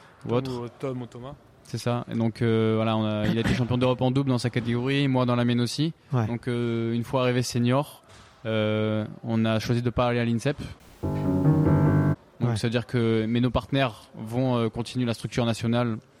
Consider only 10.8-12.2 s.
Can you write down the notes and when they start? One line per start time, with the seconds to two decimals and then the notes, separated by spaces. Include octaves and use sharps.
11.03 G1
11.24 F#2
11.45 D#3
11.66 G1
11.86 G1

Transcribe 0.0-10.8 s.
ou autre. Ou Tom ou Thomas. C'est ça. Et donc euh, voilà, on a, il a été champion d'Europe en double dans sa catégorie, moi dans la mienne aussi. Ouais. Donc euh, une fois arrivé senior, euh, on a choisi de pas aller à l'INSEP.